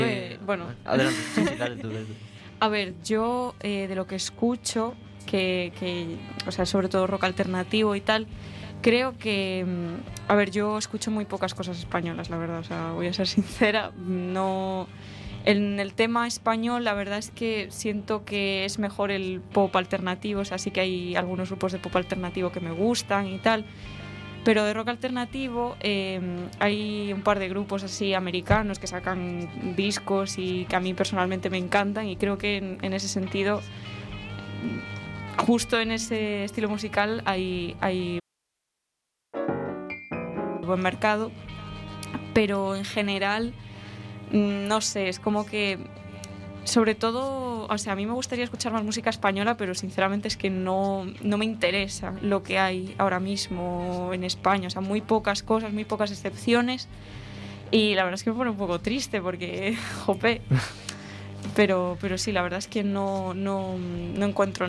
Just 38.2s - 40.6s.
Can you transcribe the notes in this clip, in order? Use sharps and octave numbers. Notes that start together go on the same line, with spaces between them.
A#3 D4 E4 F#4 C#5
G1 G3 C#4 A#4
F#3 D4
C7 D7
D#1 A#1 B4 D#7
F3 G3 G#3 C#4 E4